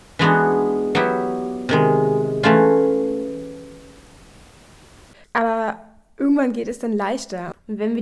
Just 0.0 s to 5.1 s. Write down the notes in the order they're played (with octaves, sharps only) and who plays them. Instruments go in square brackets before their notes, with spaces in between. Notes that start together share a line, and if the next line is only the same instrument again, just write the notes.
[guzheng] E3 G#3 B3 D4 F#4
F#3 B3 E4 G4
C3 D#3 G#3
E3 A3 C#4 F4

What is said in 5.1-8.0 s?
Aber irgendwann geht es dann leichter. Und wenn wir